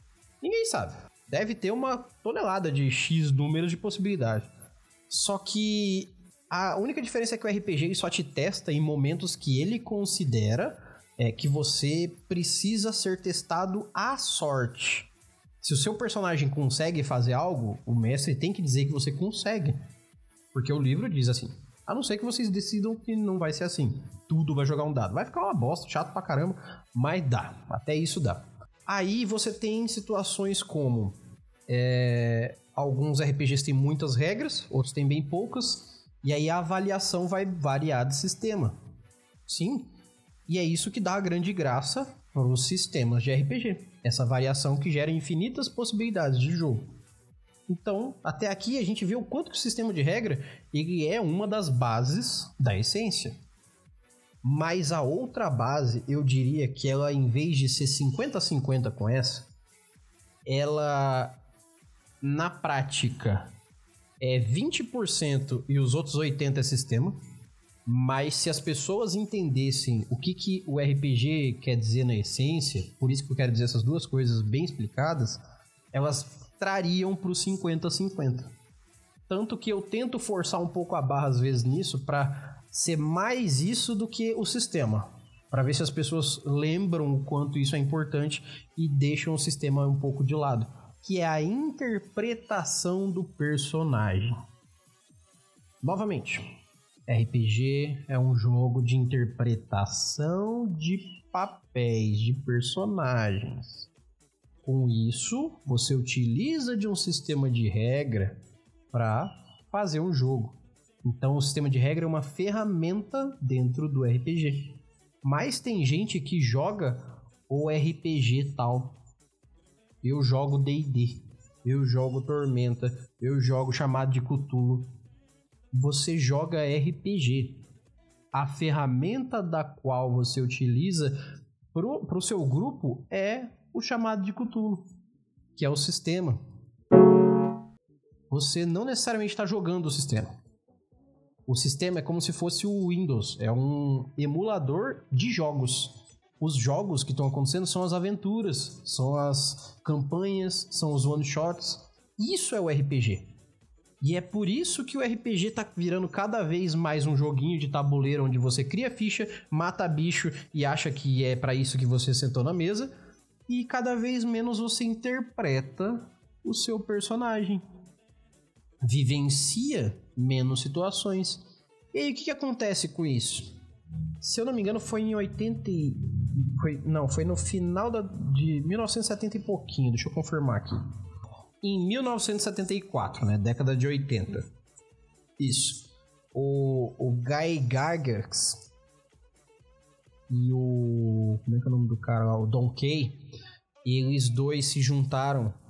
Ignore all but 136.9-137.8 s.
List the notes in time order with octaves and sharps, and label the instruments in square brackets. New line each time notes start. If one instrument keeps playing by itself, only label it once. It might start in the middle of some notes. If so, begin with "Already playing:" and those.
[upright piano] C#3 F#3 A3